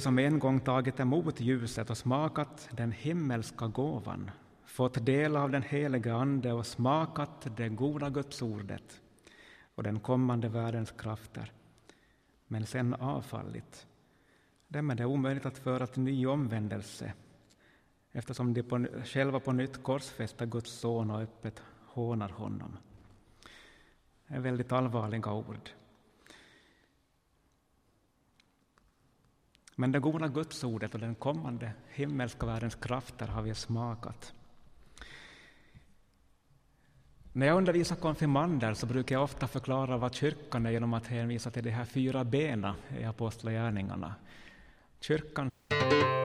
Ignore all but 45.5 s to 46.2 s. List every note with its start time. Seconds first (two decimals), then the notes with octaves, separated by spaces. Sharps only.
45.71 D3
45.80 C3
45.91 D3
46.00 C3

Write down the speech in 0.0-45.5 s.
som en gång tagit emot ljuset och smakat den himmelska gåvan, fått del av den helige Ande och smakat det goda gudsordet och den kommande världens krafter, men sen avfallit. Dem är det omöjligt att föra till ny omvändelse eftersom de på, själva på nytt korsfäster Guds son och öppet hånar honom. Det är väldigt allvarliga ord. Men det goda gudsordet och den kommande himmelska världens krafter har vi smakat. När jag undervisar konfirmander så brukar jag ofta förklara vad kyrkan är genom att hänvisa till de här fyra benen i Apostlagärningarna. Kyrkan